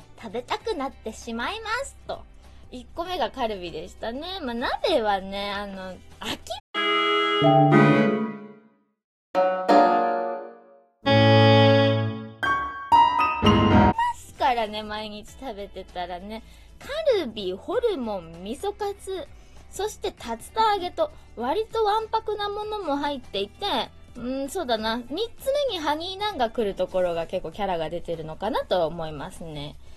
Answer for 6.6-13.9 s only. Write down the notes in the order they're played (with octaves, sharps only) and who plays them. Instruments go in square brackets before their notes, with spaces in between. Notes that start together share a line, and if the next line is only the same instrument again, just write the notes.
[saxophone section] G#3 E4 G#4
[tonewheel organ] D3 [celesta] A4 E5 G5
[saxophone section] C#3 [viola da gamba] G#3 A3 B4 [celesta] F4 D#6
[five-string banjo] F#3
F#3 A#3 D4 F4 G#4
[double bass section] A2 [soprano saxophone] C#4
[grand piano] C#6 G6
A#5 B5
D#6 E7
G1 A2 G#3 C6 F7
B1 E2 G#2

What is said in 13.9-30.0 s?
すからね、毎日食べてたらね。カルビ、ホルモン、味噌カツ、そして、竜田揚げと、割とわんぱくなものも入っていて、うん、そうだな。三つ目にハニーナンが来るところが結構キャラが出てるのかなと思いますね。